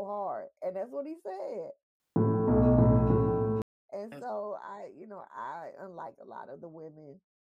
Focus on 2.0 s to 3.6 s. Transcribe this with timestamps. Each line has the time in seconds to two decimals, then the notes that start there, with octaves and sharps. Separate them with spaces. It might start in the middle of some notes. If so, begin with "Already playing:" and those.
2.16 A2
2.47 B1
2.78 A2
3.10 A2